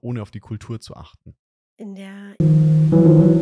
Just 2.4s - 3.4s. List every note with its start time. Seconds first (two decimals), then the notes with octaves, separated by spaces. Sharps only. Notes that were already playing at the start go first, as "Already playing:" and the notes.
Already playing: D#3 F3
2.92 E3 F#3
3.05 D#3 F3
3.19 E3 F#3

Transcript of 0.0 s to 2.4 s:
ohne auf die Kultur zu achten? In der